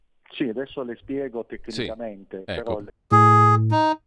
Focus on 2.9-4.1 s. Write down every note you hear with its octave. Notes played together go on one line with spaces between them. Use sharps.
A2 G#4
D#4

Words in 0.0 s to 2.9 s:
Sì, adesso le spiego tecnicamente, Sì, però ecco.